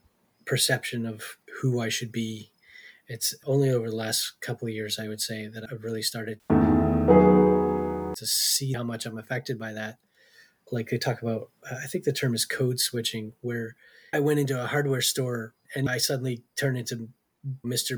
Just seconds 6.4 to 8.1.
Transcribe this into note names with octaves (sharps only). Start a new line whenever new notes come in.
E2 D#3 A3
F#3 B3 D#4 G#4 B4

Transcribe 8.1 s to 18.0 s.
to see how much I'm affected by that. Like they talk about, uh, I think the term is code switching, where I went into a hardware store and I suddenly turned into Mr.